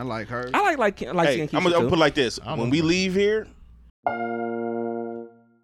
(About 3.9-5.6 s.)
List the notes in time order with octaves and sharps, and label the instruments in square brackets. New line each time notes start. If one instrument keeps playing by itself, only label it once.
[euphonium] A#2 [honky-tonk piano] F5